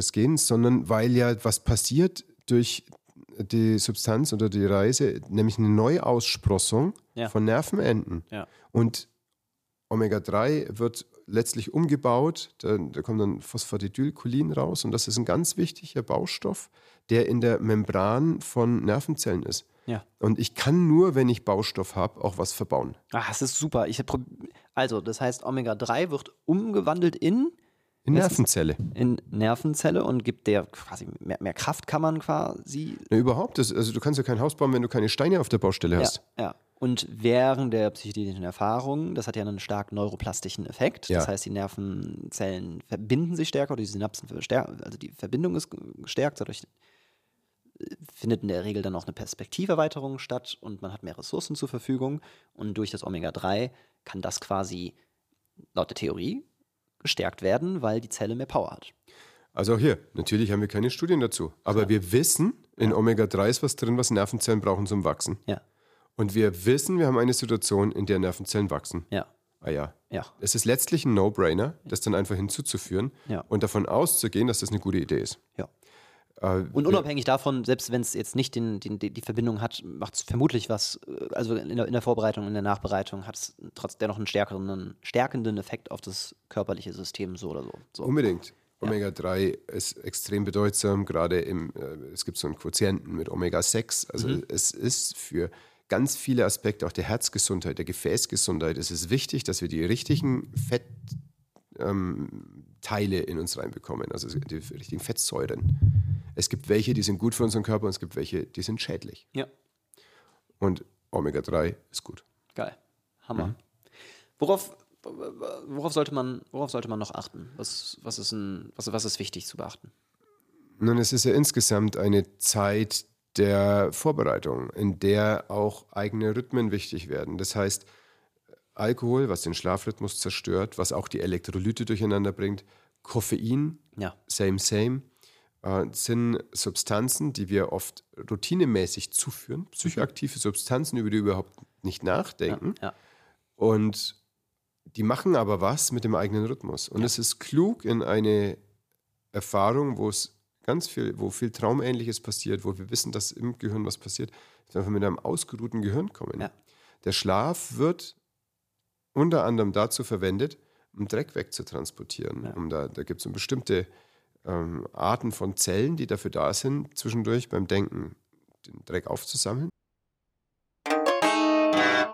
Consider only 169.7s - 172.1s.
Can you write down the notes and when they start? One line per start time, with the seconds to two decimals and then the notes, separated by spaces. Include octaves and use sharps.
170.86 D3 D#3
171.06 F4 C#5
171.22 A3 D#4 G#4
171.73 G2 B2